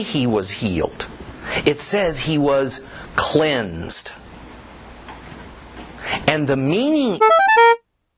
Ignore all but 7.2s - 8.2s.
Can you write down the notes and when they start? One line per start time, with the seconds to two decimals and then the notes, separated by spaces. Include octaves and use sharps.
7.21 A4
7.30 E5
7.39 G5
7.48 A5
7.57 A#4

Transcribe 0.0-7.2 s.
he was healed. It says he was cleansed. And the meaning